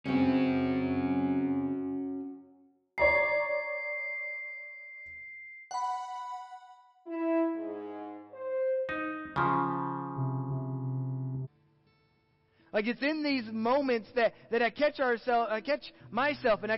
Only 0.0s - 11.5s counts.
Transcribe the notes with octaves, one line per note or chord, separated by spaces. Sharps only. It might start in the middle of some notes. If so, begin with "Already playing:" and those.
C#3 C4 C#4 F#4
C#5 D5 A#5 C7
F#5 B5
E4
G#2
C5
D#4
C#3 F3
C3
C3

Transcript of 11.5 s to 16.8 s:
Like it's in these moments that, that I catch ourselves, I catch myself and I